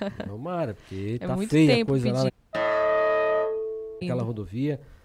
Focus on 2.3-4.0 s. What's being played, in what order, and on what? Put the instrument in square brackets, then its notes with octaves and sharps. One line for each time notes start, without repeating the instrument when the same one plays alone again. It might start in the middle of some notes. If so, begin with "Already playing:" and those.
[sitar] A2 [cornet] D#5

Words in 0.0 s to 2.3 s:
Tomara, porque É tá feia a coisa lá pedindo.